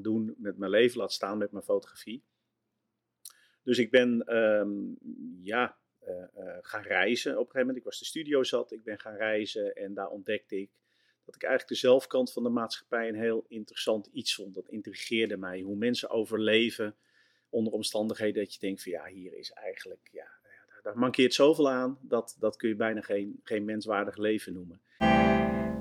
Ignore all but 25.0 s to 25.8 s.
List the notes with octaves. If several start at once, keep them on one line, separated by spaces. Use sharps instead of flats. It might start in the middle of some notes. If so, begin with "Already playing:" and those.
Already playing: D2 C3 E3 G3 G4